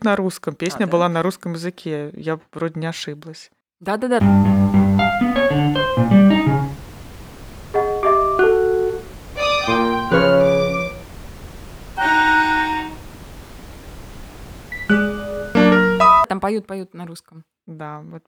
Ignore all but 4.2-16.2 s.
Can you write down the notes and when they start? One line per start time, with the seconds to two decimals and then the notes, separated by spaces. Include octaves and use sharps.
4.21 G2
4.45 G2
4.74 G2
4.99 F5
5.21 B3
5.36 C#5
5.51 D3
5.76 C5
5.97 A#2
6.11 G3
6.30 D#4
6.46 C#3
7.74 G#4 D#5 F#5
8.03 G4 D#5 E5 D6
8.39 F#4 A4 F#6
9.38 D5 D6 D#6
9.68 A#2 G5 C6
10.12 C#3 F3 B4 C#5 F6
10.43 D6
11.98 D#4 F#4 G5 A#5 F#6
14.72 B6
14.90 G#3 G#4 D5 F#6
15.55 F#3 A#3 D4
15.72 A#4
16.00 E5 B5 D#6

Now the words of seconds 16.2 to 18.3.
там поют, поют на русском. Да, вот,